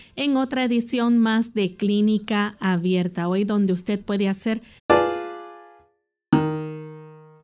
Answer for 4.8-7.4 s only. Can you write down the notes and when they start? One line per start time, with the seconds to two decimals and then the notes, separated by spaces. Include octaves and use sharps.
4.90 F4 G#4 B4 D5 A5
6.33 D#3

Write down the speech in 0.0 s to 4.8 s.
en otra edición más de Clínica Abierta, hoy donde usted puede hacer